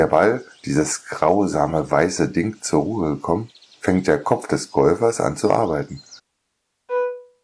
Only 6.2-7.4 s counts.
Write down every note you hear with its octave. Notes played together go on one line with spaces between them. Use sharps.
B4